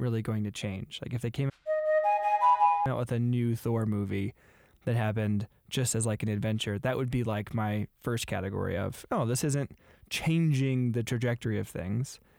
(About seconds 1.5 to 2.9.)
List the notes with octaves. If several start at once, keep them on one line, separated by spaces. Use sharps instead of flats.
D#5
D#5
G#5
G#5
B5
G#5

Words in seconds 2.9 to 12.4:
out with a new Thor movie that happened just as like an adventure, that would be like my first category of, oh, this isn't changing the trajectory of things.